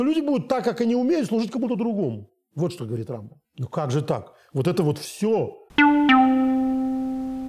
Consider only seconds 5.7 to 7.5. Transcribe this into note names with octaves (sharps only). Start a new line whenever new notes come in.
D4
C4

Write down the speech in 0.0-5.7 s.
люди будут так, как они умеют, служить кому-то другому. Вот что говорит Рамбам. Ну как же так? Вот это вот все